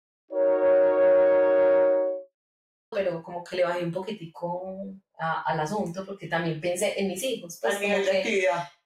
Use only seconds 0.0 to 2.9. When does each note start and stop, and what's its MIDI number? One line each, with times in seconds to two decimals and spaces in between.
0.32 2.19 63
0.32 2.19 66
0.32 2.19 70
0.32 2.19 73